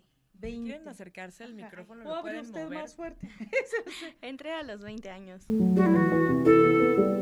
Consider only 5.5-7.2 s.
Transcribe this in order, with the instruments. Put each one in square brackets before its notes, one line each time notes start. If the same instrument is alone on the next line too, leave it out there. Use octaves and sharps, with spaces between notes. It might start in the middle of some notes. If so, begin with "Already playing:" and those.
Already playing: [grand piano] A3
F#3
[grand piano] G3 [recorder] F#4
[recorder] E4
[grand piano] E3 [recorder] F#4
[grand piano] E3
C3
[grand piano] E4 [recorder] A4
[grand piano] B3
B3
G3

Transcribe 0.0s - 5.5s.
Si 20. quieren acercarse al Ajá. micrófono, ¿Puedo lo hablar pueden usted mover. más fuerte? Entré a los 20 años.